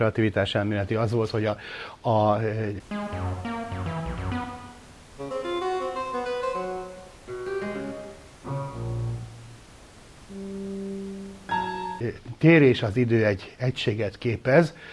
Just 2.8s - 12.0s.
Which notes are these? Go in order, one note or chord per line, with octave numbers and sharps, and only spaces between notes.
G#3
F#2
A#3
F#2
E3
B1
F#2
B3
C#3
C4
F4
F#4
C4
C5
B3
B4
C5
F#3
B2
G4
G#3
C#3
C#3
A#1
G3
F#3 A5 A#5 G#6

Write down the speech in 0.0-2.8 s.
relativitás elméleti az volt, hogy a, a uh,